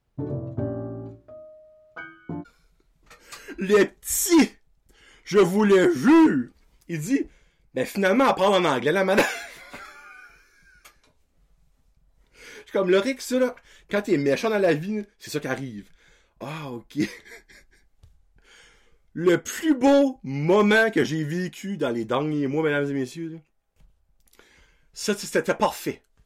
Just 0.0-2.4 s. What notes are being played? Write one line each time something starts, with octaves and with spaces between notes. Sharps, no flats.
E1 G#2 D4 F#4 A4
F1 A2 D5
A#1 C#4 G4 D5
D#5
D#6 F#6 G6 C#7
F3 D4